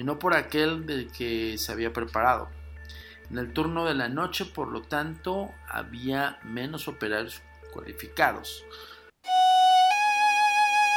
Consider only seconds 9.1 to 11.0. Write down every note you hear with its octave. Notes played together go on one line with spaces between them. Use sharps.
F#5
G#5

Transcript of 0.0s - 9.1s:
no por aquel del que se había preparado. En el turno de la noche, por lo tanto, había menos operarios cualificados.